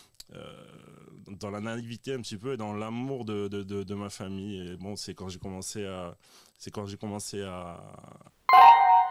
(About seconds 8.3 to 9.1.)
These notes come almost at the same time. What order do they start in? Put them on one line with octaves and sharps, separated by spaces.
C6 F#5 G5 A#5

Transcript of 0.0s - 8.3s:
euh, dans, la naïveté un petit peu et dans l'amour de, de, de, ma famille. Et bon, c'est quand j'ai commencé à, quand commencé à,